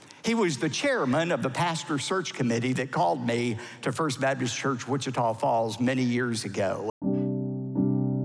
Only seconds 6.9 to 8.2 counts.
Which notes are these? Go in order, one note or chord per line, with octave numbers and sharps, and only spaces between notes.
C3 G3 D4
C3 G3 D4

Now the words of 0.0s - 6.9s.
He was the chairman of the pastor search committee that called me to First Baptist Church, Wichita Falls, many years ago.